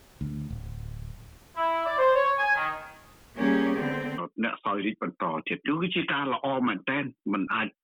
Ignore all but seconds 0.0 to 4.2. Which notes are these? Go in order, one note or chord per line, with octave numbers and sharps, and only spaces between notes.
D2
D1
E4
D5
C5
C#5
G#5
D#3
G3 A#3 C#4 G4 G#4
D3 B3 C4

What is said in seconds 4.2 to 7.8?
អ្នកសោយរាជបន្តទៀតគឺគឺជាការល្អមែនតើមិនអាច